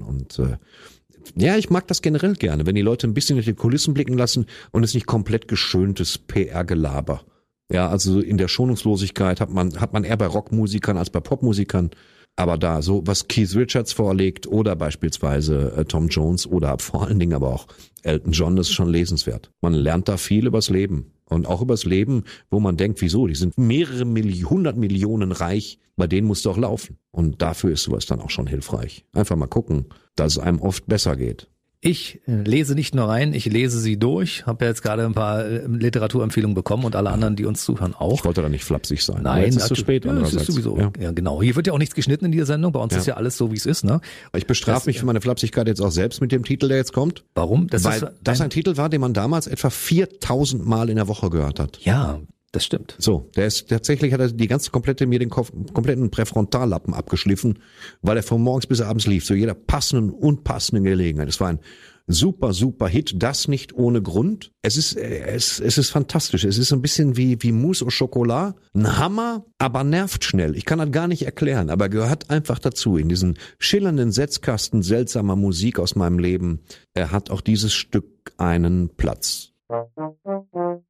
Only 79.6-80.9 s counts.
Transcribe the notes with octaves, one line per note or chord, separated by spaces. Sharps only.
A#2
D#3
G3
F3